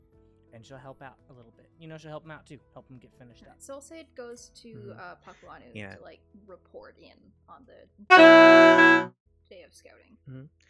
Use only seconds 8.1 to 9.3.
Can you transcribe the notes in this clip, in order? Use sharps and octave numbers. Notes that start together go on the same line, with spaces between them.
F#4
B2 F#3 E4
E4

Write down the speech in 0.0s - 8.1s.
And she'll help out a little bit. You know, she'll help him out too. Help him get finished up. Solsade goes to Mhm. uh, Panuaku Yeah. to like report in on the